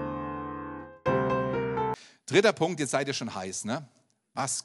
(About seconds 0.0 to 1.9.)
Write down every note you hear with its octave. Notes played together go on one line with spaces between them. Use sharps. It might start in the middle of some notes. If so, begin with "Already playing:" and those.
Already playing: E2 D3 A3 C5
D2 C3 G3 C5
C5
A#4
A4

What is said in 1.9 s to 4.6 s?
Dritter Punkt, jetzt seid ihr schon heiß, ne? Was